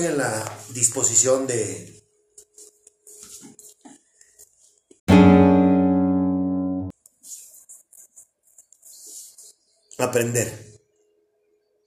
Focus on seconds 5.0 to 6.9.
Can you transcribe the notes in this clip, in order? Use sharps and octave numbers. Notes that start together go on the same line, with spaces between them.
F#2 C#4 D4 G#4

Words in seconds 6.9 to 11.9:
aprender